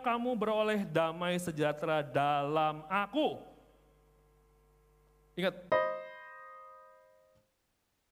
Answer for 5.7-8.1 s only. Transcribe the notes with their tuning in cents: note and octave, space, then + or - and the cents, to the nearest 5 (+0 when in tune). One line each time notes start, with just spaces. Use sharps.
C5 +10 D#5 +0 B5 +0